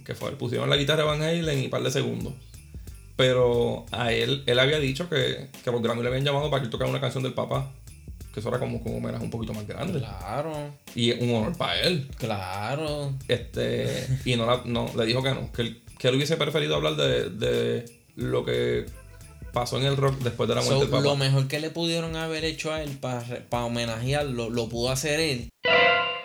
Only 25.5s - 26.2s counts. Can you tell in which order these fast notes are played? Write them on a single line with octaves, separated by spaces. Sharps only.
B4 E5 F5 D5 C5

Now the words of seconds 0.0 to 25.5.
Que fue, pusieron la guitarra de Van Halen y un par de segundos. Pero a él, él había dicho que, que los Grammy le habían llamado para que él tocara una canción del papá. Que eso era como, como un homenaje un poquito más grande. Claro, Y un honor para él. claro. Este, y no, la- no, le dijo que no, que él, que él hubiese preferido hablar de, de lo que pasó en el rock después de la muerte So, del papá. lo mejor que le pudieron haber hecho a él para homenajearlo, lo pudo hacer él,